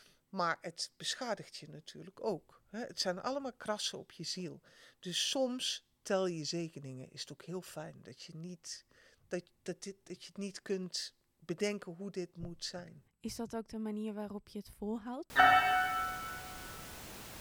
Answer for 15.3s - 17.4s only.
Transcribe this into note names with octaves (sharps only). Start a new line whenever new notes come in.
F#5 E6 F#6 G6 A6 A#6